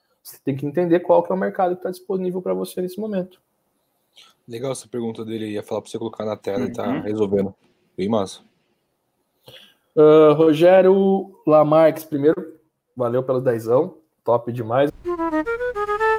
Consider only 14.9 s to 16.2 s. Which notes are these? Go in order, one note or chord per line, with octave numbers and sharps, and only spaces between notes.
F4
E4
D#4
A#4
B4
G#4
G#4
A4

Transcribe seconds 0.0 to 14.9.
Você tem que entender qual que é o mercado que está disponível para você nesse momento. Legal essa pergunta dele, ia falar para você colocar na tela uhum. e tá uhum. resolvendo. Bem massa. Uh, Rogério Lamarques, primeiro, valeu pelo dezão, top demais.